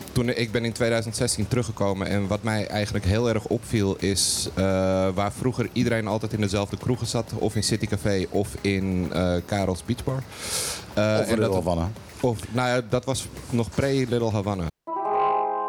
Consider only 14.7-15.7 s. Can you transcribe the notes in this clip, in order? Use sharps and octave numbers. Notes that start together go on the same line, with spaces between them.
E4
G4
G#3
C5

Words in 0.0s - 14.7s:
toen, ik ben in 2016 teruggekomen en wat mij eigenlijk heel erg opviel is uh, waar vroeger iedereen altijd in dezelfde kroegen zat, of in City Café of in uh, Karels Beach Bar. Uh, of in dat. Of, nou ja, dat was nog pre-Little Havana.